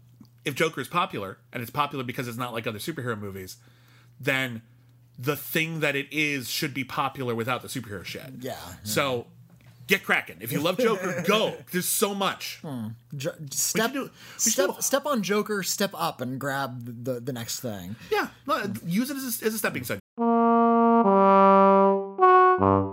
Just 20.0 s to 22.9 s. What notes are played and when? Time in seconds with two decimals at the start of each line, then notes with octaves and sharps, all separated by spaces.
20.20 A#3
21.04 G3
22.20 F#4
22.60 G2